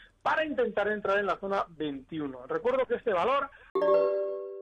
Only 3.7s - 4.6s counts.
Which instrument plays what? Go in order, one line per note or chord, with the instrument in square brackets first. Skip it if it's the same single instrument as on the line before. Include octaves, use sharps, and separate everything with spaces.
[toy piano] G4
D5
G4
B4